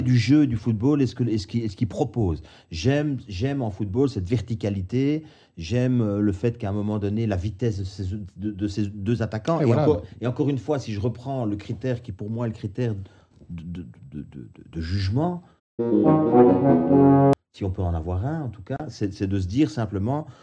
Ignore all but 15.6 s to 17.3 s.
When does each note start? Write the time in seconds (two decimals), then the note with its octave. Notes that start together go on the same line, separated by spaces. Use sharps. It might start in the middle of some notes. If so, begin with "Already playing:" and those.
15.78 A#2
15.91 G#2
16.04 F#2 D#3
16.25 A#2
16.32 B2
16.47 F#2
16.61 C#3
16.68 E2
16.89 F#2 C#3